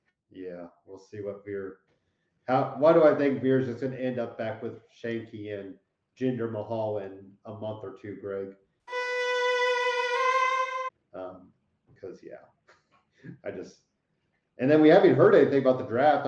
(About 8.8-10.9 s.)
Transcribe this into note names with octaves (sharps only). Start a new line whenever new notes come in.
B4
C5